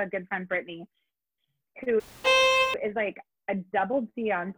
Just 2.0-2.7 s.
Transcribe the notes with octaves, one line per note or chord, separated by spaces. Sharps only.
C5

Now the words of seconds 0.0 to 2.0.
a good friend, Brittany, who